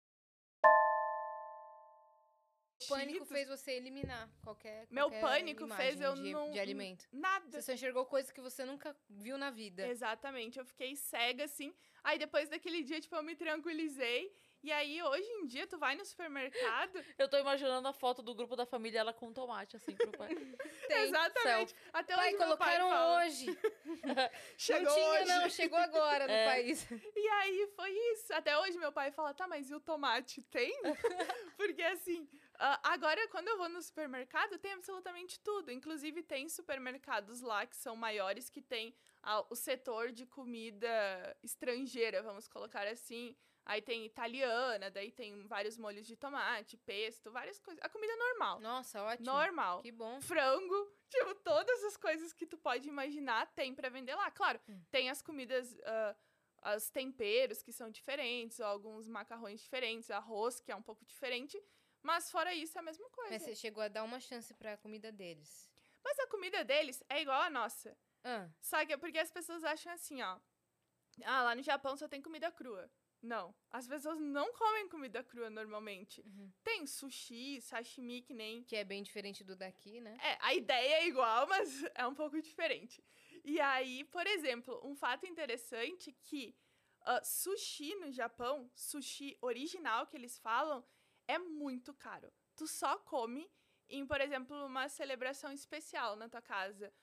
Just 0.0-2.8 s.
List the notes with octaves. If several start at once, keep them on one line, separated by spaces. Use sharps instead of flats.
D#5 E5 A5 C6 A6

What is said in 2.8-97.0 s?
pânico Cheetos. fez você eliminar qualquer. Meu qualquer pânico fez eu de, não. de alimento. Nada. Você enxergou coisas que você nunca viu na vida. Exatamente, eu fiquei cega assim. Aí depois daquele dia, tipo, eu me tranquilizei. E aí, hoje em dia, tu vai no supermercado. Eu tô imaginando a foto do grupo da família, ela com tomate, assim, pro pai. Tem. Exatamente. Até Pai, hoje pai colocaram fala, hoje. Chegou não tinha, hoje. não. Chegou agora no É. país. E aí foi isso. Até hoje meu pai fala, tá, mas e o tomate tem? Porque assim, ah, agora quando eu vou no supermercado, tem absolutamente tudo. Inclusive tem supermercados lá que são maiores que tem ah, o setor de comida estrangeira, vamos colocar assim. Aí tem italiana, daí tem vários molhos de tomate, pesto, várias coisas. A comida normal. Nossa, ótimo. Normal. Que bom. Frango, tipo, todas as coisas que tu pode imaginar tem pra vender lá. Claro, Hum. tem as comidas, ah, os temperos que são diferentes, ou alguns macarrões diferentes, arroz que é um pouco diferente, mas fora isso é a mesma coisa. Mas você chegou a dar uma chance pra comida deles. Mas a comida deles é igual a nossa. Ah, Só que é porque as pessoas acham assim, ó. Ah, lá no Japão só tem comida crua. Não. As pessoas não comem comida crua normalmente. Uhum. Tem sushi, sashimi, que nem que é bem diferente do daqui, né? É, a ideia é igual, mas é um pouco diferente. E aí, por exemplo, um fato interessante que ah, sushi no Japão, sushi original que eles falam, é muito caro. Tu só come em, por exemplo, uma celebração especial na tua casa.